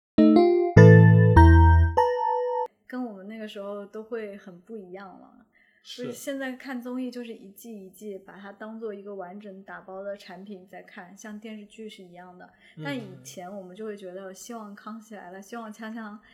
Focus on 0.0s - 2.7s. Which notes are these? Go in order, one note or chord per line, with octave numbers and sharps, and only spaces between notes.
A3 D#4
F4 G4
A2 E3 A4 B4 A6
E2 E4 A#5 G6
B4 A5 A#5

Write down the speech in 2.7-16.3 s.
跟我们那个时候都会很不一样了。是现在看综艺就是一季一季把它当做一个完整打包的产品在看，像电视剧是一样的。但以前我们就会觉得，希望康熙来了，希望锵锵